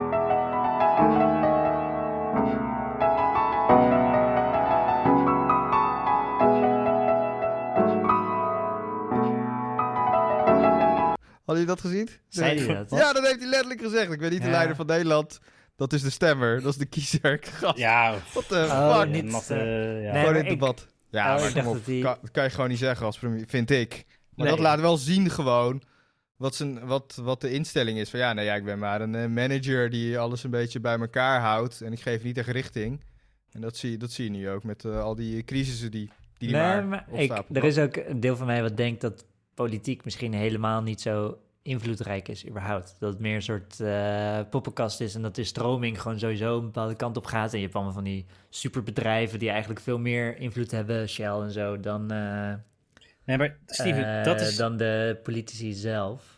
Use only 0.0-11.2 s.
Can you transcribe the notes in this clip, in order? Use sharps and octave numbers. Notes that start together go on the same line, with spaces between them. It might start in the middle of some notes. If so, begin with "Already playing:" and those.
Already playing: E2 B2 G#3
E5
D#5 F#5
B5
F#5 A5
E5 G#5
D#2 D#3 A3 E5 G#5
F#5
E5
D#5
E5
C#2 B2 A3
E5 G#5
G#5 B5
A5 C#6
G#5 B5
C#2 B2 F#3 B3 D#5 F#5
E5
D#5
D#5 F#5
E5 G#5
A5
E5 G#5
F#5 A5
C#2 C#3 F#3 B3 G#5 B5
C#6 E6
B5 D#6
A5 C#6
G#5 B5
B2 G#3 B3 E5 G#5
D#5 F#5
E5
E5
E5
G#2 F#3 A3 E5
C#6
B5 D#6
B2 A3
B5 D#6
G#5 B5
F#5
E5
D#5
F#5
D#2 C#3 F#3 A3 E5
E5 G#5
E5 G#5
G#5 B5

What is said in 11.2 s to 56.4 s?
Had je dat gezien? Zei hij dat? Ja, dat heeft hij letterlijk gezegd. Ik ben niet de leider van Nederland. Dat is de stemmer, dat is de kiezer. Gast, Ja, wat de Oh, fuck? niet- natte, ja. Nee, gewoon maar in het ik- debat. Ja, Oh, maar ik dacht kom op, dat die- kan, dat kan je gewoon niet zeggen als premier, vind ik. Maar Nee. dat laat wel zien gewoon wat, zijn, wat, wat de instelling is. Van ja, nee, ja, ik ben maar een eh, manager die alles een beetje bij elkaar houdt. En ik geef niet echt richting. En dat zie, dat zie je nu ook met eh, al die crisissen die, die, die nee, maar, maar ik, er is ook een deel van mij wat denkt dat politiek misschien helemaal niet zo invloedrijk is überhaupt. Dat het meer een soort eh, poppenkast is en dat de stroming gewoon sowieso een bepaalde kant op gaat. En je hebt allemaal van die superbedrijven die eigenlijk veel meer invloed hebben, Shell en zo, dan, eh, Nee, maar Steven, eh, dat, is, dan de politici zelf.